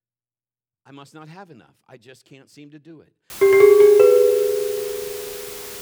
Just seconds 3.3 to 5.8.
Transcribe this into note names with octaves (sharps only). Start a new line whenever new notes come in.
G4
G4
G#4
G#4
B4